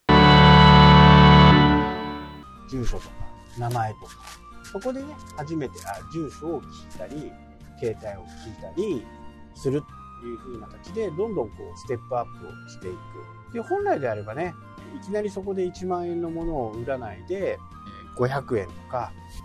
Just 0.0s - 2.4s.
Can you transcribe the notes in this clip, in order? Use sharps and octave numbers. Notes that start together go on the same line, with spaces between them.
D2 F#3 A3 B5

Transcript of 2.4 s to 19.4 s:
住所とか名前とか、そこでね、初めてあ住所を聞いたり、携帯を聞いたりするという風な形で、どんどんこう、ステップアップをしていく。で、本来であればね、いきなりそこで1万円のものを売らないで、500円とか、